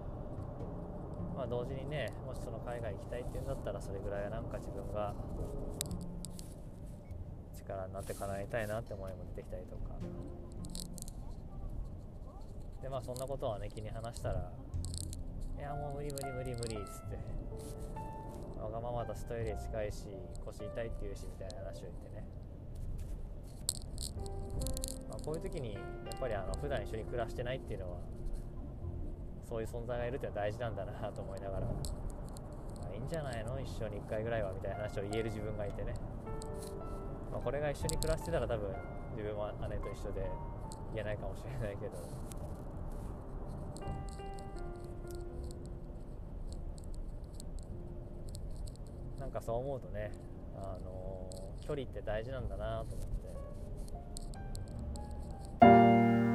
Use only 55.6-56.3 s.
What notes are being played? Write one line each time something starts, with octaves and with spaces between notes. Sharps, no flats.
A#2 G3 F5